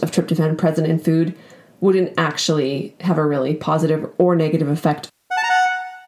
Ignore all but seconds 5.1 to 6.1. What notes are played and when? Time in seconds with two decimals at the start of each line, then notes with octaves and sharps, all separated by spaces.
5.31 F#5
5.37 A5
5.43 A#5
5.50 F#5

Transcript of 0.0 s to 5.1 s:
of tryptophan present in food wouldn't actually have a really positive or negative effect